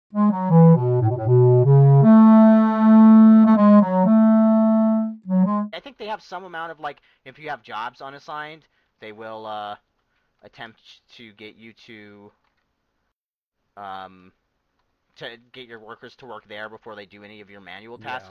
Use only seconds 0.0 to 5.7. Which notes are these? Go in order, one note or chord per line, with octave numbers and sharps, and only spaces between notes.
G#3
F#3
E3
B2
A2
B2
A2
B2
C#3
A3
A3
G#3
F#3
A3
F#3
G#3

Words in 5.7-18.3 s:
I think they have some amount of like, if you have jobs unassigned, they will uh, attempt to get you to, um, to get your workers to work there before they do any of your manual tasks,